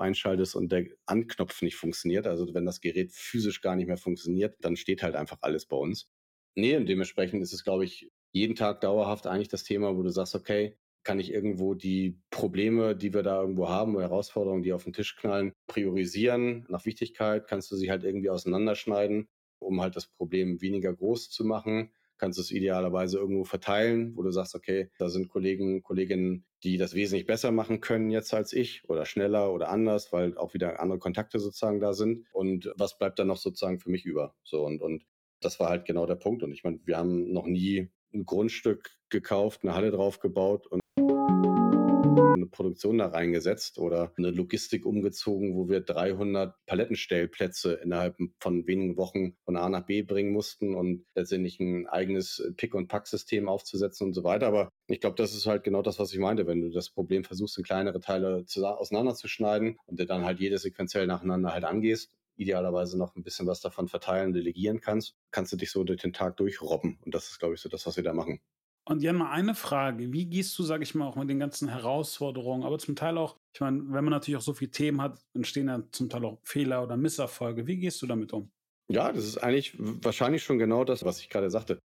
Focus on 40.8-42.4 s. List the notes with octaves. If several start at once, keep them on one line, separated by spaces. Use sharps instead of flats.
C#4
G#4
F#3
G#4
A#3
D4
C#4
D3
B4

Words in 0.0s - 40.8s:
einschaltest und der Anknopf nicht funktioniert, also wenn das Gerät physisch gar nicht mehr funktioniert, dann steht halt einfach alles bei uns. Nee, und dementsprechend ist es, glaube ich, jeden Tag dauerhaft eigentlich das Thema, wo du sagst, okay, kann ich irgendwo die Probleme, die wir da irgendwo haben, oder Herausforderungen, die auf den Tisch knallen, priorisieren. Nach Wichtigkeit kannst du sie halt irgendwie auseinanderschneiden, um halt das Problem weniger groß zu machen. Kannst du es idealerweise irgendwo verteilen, wo du sagst, okay, da sind Kollegen, Kolleginnen, die das wesentlich besser machen können jetzt als ich oder schneller oder anders, weil auch wieder andere Kontakte sozusagen da sind. Und was bleibt dann noch sozusagen für mich über? So und, und das war halt genau der Punkt. Und ich meine, wir haben noch nie ein Grundstück gekauft, eine Halle drauf gebaut und